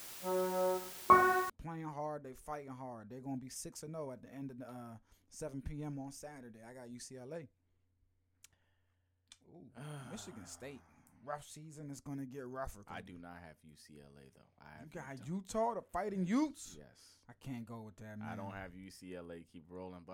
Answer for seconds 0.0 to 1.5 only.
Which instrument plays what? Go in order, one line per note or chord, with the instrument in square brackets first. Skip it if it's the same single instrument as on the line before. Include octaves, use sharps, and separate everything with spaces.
[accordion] F#3
[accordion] F#4 [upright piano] C#6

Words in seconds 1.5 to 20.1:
playing hard. They're fighting hard. They're gonna be six and zero at the end of the, uh, 7 p.m. on Saturday. I got UCLA. Ooh, Michigan State. Rough season is gonna get rougher. I do not have UCLA though. I You got Utah. Utah, the Fighting Utes. Yes. I can't go with that, man. I don't have UCLA keep rolling, but